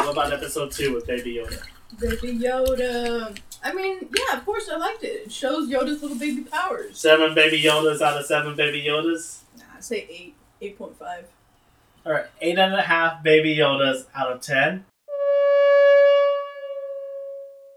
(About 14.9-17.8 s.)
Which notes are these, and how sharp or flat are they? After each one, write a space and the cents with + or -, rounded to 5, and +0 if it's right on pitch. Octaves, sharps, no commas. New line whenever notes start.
C#5 +35
C#5 -10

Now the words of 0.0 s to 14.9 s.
what about episode two with Baby Yoda? Baby Yoda. I mean, yeah, of course I liked it. It shows Yoda's little baby powers. Seven Baby Yodas out of seven Baby Yodas. Nah, I say 8. 8.5. Alright, eight and a half Baby Yodas out of ten